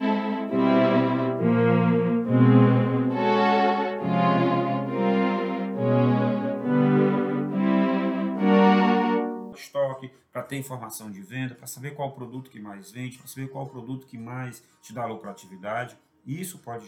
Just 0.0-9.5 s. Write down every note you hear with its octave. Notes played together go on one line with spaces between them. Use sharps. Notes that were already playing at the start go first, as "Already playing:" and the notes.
Already playing: G#3 C4 E4 A4
B2 G3 C4 E4
A#2 F3 A#3
B2 G#3 C4
G#3 C#4 F#4 A4
C3 F3 G#3 C#4 F4
G3 C4 F4 A#4
B2 G#3 C#4
D3 G3 B3
G3 C4 E4
G3 A#3 D4 F#4 A#4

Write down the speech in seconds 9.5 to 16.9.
estoque, para ter informação de venda, para saber qual produto que mais vende, para saber qual produto que mais te dá lucratividade. Isso pode